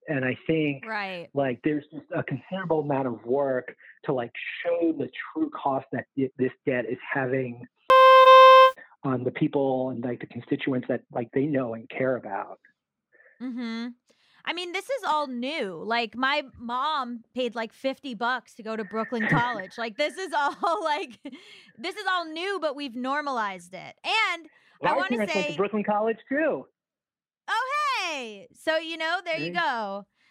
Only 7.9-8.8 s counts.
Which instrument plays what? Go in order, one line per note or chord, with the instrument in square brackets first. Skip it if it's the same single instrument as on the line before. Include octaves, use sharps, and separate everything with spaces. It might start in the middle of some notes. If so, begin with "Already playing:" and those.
Already playing: [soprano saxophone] C5
C5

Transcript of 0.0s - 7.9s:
And I think Right. like there's just a considerable amount of work to like show the true cost that this debt is having